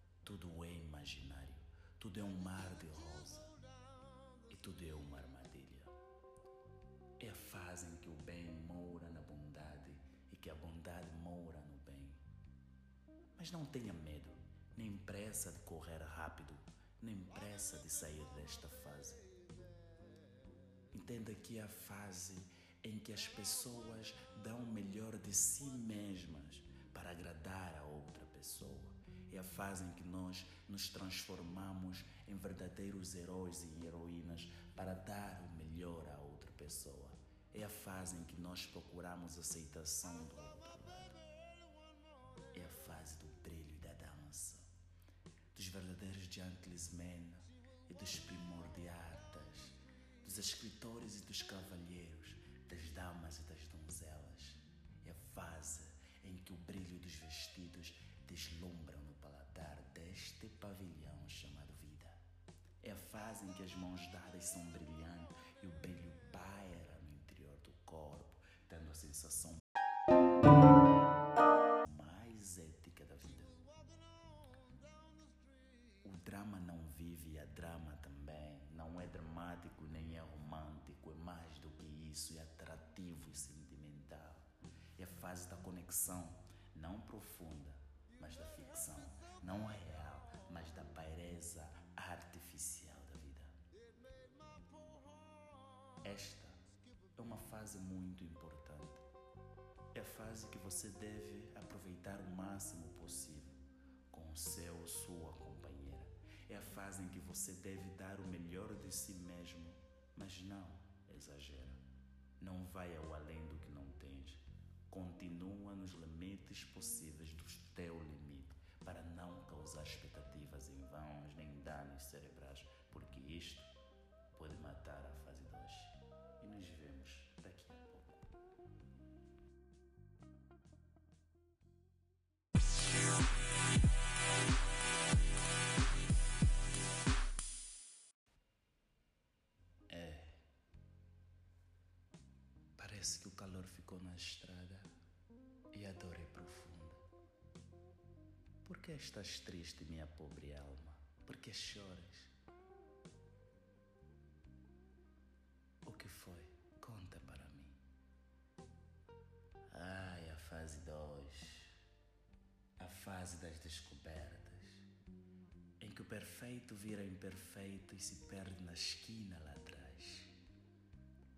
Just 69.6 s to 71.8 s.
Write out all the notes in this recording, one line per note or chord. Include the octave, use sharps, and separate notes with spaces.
G5 G#5 A#5
C4 F4 D#5 A5
E2 A2 D3 C#4 D4 D5 F#5 B5
A4 C5
D#4
A#3 D4 D#5